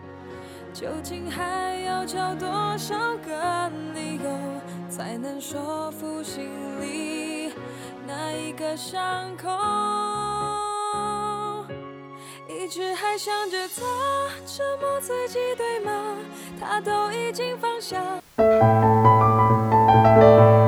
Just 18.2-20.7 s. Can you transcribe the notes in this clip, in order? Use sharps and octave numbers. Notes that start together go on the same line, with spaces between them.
A3 E5
A2 G5
A3 A5
A2 B5
D6
A3
B5
A2
A3 A5
G5
A2
E5
A3
D5
A2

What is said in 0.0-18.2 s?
究竟还要找多少个理由，才能说服心里那一个伤口？一直还想着他，折磨自己对吗？他都已经放下，